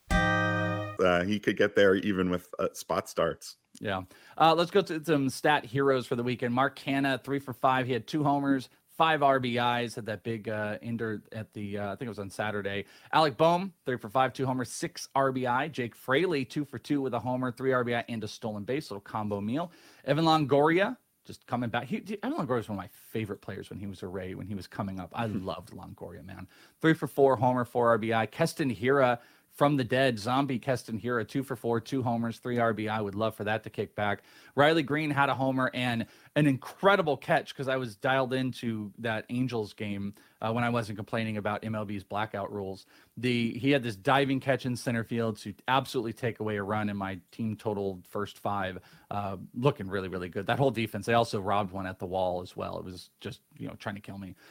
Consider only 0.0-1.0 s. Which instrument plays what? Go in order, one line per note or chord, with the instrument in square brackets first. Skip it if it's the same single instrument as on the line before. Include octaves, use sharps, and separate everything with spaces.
[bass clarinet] G#2 [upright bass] F3 [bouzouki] G4 [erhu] D#5